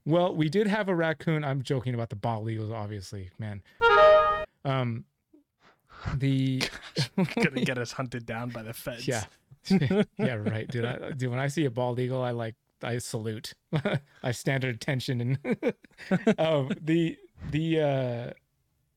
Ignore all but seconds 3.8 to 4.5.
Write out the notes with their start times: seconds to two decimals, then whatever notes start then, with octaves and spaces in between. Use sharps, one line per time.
3.82 A#4
3.89 G#4
3.97 D#5